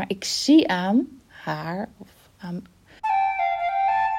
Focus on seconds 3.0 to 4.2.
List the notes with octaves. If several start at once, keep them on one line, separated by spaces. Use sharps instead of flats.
A5
G5
F5
F5
G5
A5